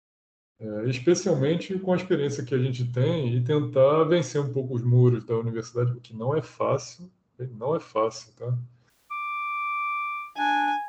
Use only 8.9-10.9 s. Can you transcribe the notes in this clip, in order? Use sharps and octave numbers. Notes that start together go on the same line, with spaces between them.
D6
D4 G#5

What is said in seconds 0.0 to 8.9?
é, especialmente com a experiência que a gente tem e tentar vencer um pouco os muros da universidade, o que não é fácil, não é fácil, tá?